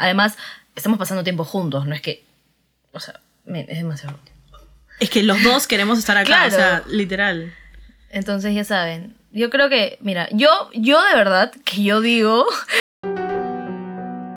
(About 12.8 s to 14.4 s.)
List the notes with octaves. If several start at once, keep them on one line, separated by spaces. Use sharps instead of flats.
F#3 G4
F#4
G4
B3
F#3
B3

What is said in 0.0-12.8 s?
Además, estamos pasando tiempo juntos, no es que. O sea, men, es demasiado. Es que los dos queremos estar acá, Claro. o sea, literal. Entonces, ya saben. Yo creo que, mira, yo, yo de verdad que yo digo,